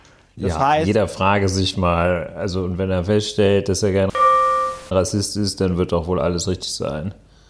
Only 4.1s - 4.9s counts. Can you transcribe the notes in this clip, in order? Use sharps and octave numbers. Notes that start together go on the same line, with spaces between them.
C5 D6 A#6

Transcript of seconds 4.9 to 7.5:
Rassist ist, dann wird doch wohl alles richtig sein.